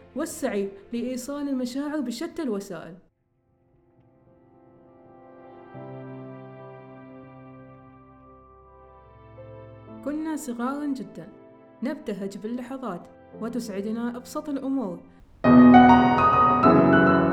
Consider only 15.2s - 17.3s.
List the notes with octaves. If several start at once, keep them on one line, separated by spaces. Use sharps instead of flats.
E2 B2 D#5
F#5
A#5
D#6
D#6
F#2 C#3 E3 E6
F#6
E6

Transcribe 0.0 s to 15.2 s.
والسعي لإيصال المشاعر بشتى الوسائل. كنا صغارا جدا. نبتهج باللحظات وتسعدنا أبسط الأمور.